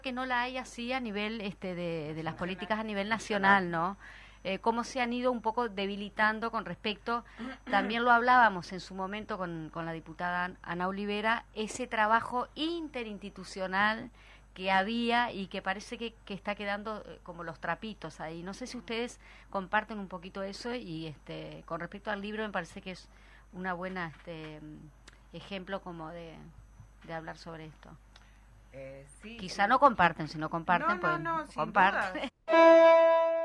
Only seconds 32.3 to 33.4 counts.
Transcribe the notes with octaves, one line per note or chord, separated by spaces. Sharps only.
E4